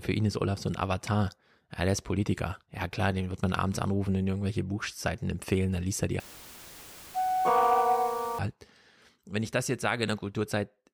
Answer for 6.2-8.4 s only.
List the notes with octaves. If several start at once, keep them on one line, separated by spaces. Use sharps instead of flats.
F#5
A#3 B3 C#6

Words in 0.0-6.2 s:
Für ihn ist Olaf so ein Avatar. Ja, der ist Politiker. Ja klar, den wird man abends anrufen und irgendwelche Buchzeiten empfehlen, dann liest er die